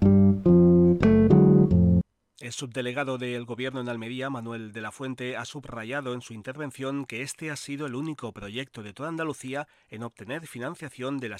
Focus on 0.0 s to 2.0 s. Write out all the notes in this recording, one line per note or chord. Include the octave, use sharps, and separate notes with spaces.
G2 G3
F2 F3
F#1 A#2 A3
D3 E3 F#3 G#3
F2 A2